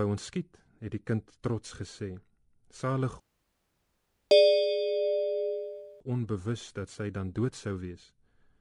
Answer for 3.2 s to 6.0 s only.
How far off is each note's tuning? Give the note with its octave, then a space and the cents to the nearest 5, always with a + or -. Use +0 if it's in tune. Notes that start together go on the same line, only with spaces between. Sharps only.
G#4 +0 D5 +15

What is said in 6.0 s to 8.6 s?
onbewus dat sy dan dood sou wees.